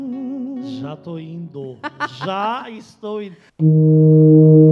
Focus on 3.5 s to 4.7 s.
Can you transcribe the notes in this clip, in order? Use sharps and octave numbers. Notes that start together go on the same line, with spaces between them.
D#3